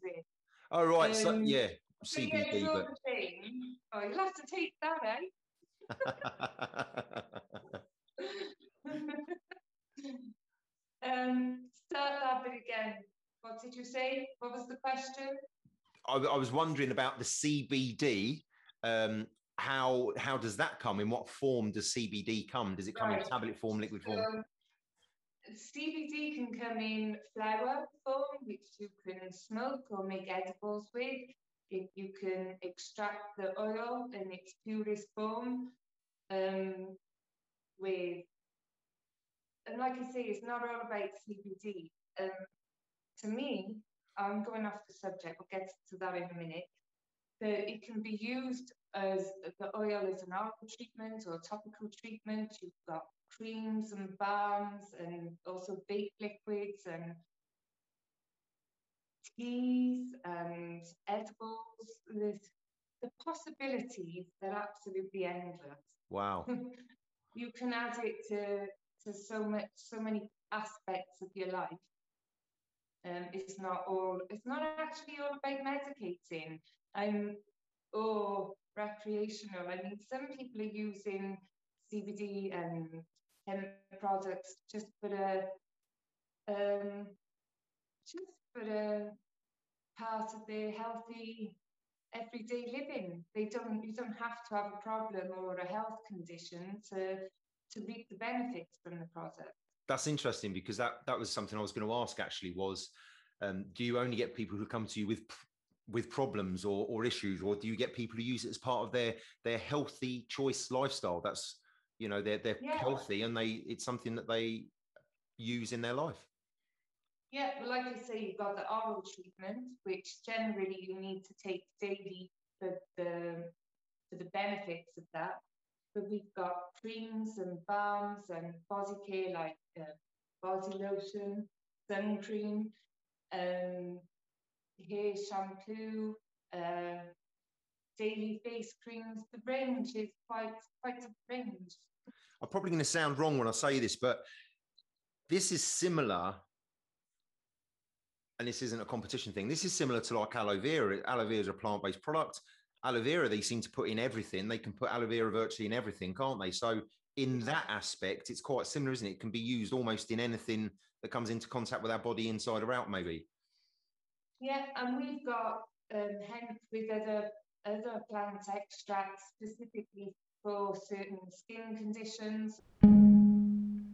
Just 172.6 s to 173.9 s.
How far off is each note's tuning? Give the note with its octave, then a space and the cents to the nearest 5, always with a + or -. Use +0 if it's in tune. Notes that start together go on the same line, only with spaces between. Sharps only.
G#3 -5